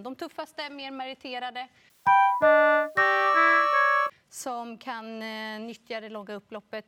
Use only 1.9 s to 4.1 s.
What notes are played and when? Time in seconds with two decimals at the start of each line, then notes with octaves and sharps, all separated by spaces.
2.07 G5 B5
2.42 D4 D#5
2.97 G4 D5 C#6 E6 A#6
3.35 E4
3.73 C#5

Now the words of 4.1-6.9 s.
som kan eh, nyttja det långa upploppet.